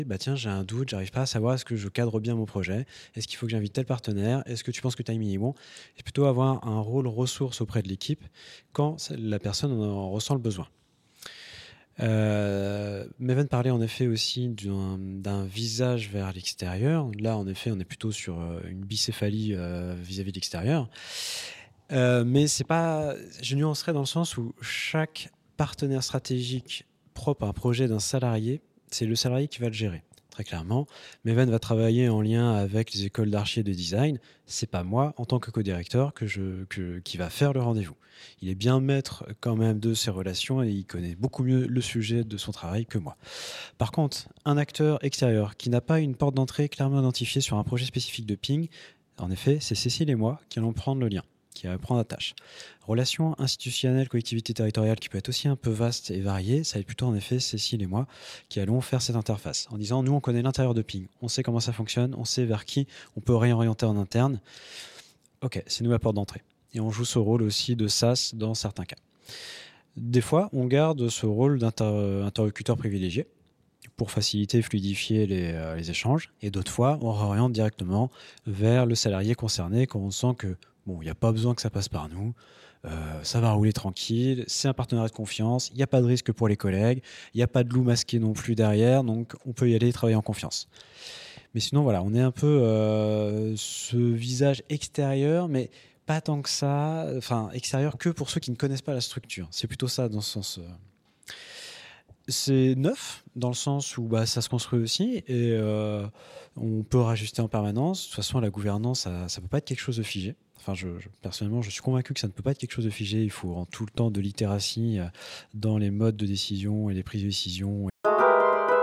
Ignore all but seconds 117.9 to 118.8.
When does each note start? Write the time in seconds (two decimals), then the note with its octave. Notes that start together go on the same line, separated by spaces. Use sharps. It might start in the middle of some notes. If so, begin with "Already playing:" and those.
118.04 G#3 A3 F#4
118.18 G#3 G4 A#4 B4
118.40 C6
118.53 D5
118.68 B4 E5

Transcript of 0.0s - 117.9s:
Bah tiens, j'ai un doute, j'arrive pas à savoir est-ce que je cadre bien mon projet, est-ce qu'il faut que j'invite tel partenaire, est-ce que tu penses que tu as mis bon? Et plutôt avoir un rôle ressource auprès de l'équipe quand la personne en ressent le besoin. Euh, Meven parlait en effet aussi d'un visage vers l'extérieur. Là, en effet, on est plutôt sur euh, une bicéphalie euh, vis-à-vis -vis de l'extérieur. Euh, mais c'est pas, je nuancerais dans le sens où chaque partenaire stratégique propre à un projet d'un salarié, c'est le salarié qui va le gérer. Très clairement, Meven va travailler en lien avec les écoles d'archi et de design. C'est pas moi, en tant que co-directeur, que je, qui va faire le rendez-vous. Il est bien maître quand même de ses relations et il connaît beaucoup mieux le sujet de son travail que moi. Par contre, un acteur extérieur qui n'a pas une porte d'entrée clairement identifiée sur un projet spécifique de ping, en effet, c'est Cécile et moi qui allons prendre le lien qui va prendre la tâche. Relation institutionnelle, collectivité territoriale, qui peut être aussi un peu vaste et variée, ça va être plutôt en effet Cécile et moi qui allons faire cette interface en disant nous on connaît l'intérieur de Ping, on sait comment ça fonctionne, on sait vers qui on peut réorienter en interne. Ok, c'est nous la porte d'entrée. Et on joue ce rôle aussi de SAS dans certains cas. Des fois, on garde ce rôle d'interlocuteur privilégié pour faciliter et fluidifier euh, les échanges. Et d'autres fois, on réoriente directement vers le salarié concerné quand on sent que Bon, il n'y a pas besoin que ça passe par nous. Euh, ça va rouler tranquille. C'est un partenariat de confiance. Il n'y a pas de risque pour les collègues. Il n'y a pas de loup masqué non plus derrière. Donc, on peut y aller travailler en confiance. Mais sinon, voilà, on est un peu euh, ce visage extérieur, mais pas tant que ça. Enfin, extérieur que pour ceux qui ne connaissent pas la structure. C'est plutôt ça dans ce sens. Euh. C'est neuf dans le sens où bah, ça se construit aussi et on peut rajuster en permanence. De toute façon, la gouvernance, ça ne peut pas être quelque chose de figé. Enfin, je, personnellement, je suis convaincu que ça ne peut pas être quelque chose de figé. Il faut en tout le temps de littératie euh, dans les modes de décision et les prises de décision.